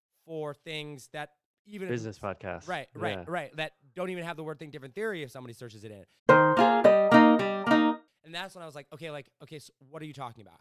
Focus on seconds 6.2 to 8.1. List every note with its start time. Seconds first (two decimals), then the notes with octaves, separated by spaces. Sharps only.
6.29 D#3 C5
6.57 A#3 F4 G#4
6.84 G3 D#5
7.11 A#3 D#4
7.39 G3
7.66 A#3 D#4